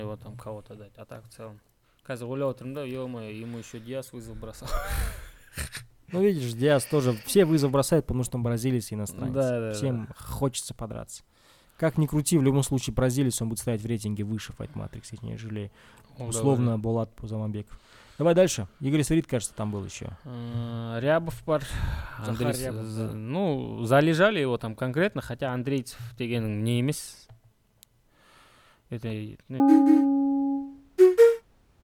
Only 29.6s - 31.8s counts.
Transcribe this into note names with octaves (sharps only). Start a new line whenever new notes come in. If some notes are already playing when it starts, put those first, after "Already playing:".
Already playing: C#4
D#4
D#4
F#4
A#4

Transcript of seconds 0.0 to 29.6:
его там кого-то дать а так в целом қазір ойлап отырмын да ё ему еще диас вызов бросал Ну, видишь, Диас тоже, все вызов бросают, потому что он бразилец и иностранец. Да, да, Всем хочется подраться. Как ни крути, в любом случае бразилец, он будет стоять в рейтинге выше Fight Matrix, нежели условно Булат Пузамамбеков. Давай дальше. Игорь Срид, кажется, там был еще. Э, Рябов бар Захар Андрей Рябов, з- да. ну залежали его там конкретно хотя андрейцев дегенің не емес это ну